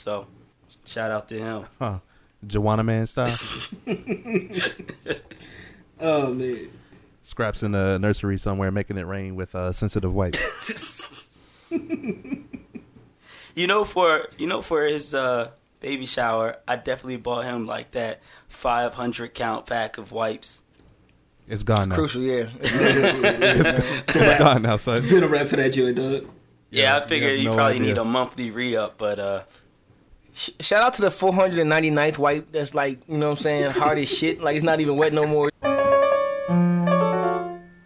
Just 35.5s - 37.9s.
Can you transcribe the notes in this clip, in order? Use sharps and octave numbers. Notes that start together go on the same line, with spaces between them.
C#4 D5
C#5
C#5
D5
C#5
F3
D5
C#5
A4
F#4
F4